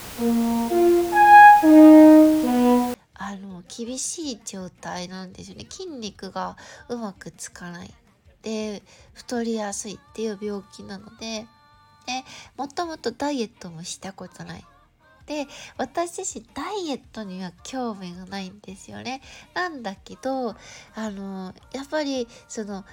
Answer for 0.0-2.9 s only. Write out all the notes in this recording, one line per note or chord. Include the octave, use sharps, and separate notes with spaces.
A#3
F4
G#5
D#4
B3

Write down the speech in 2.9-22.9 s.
あの厳しい状態なんですよね。筋肉がうまくつかない。で太りやすいっていう病気なのででもともとダイエットもしたことない。で私自身ダイエットには興味がないんですよね。なんだけどあのやっぱりその